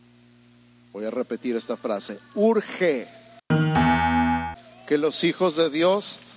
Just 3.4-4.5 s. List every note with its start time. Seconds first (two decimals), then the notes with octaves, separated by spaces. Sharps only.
3.50 D#3
3.75 E2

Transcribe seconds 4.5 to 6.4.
que los hijos de Dios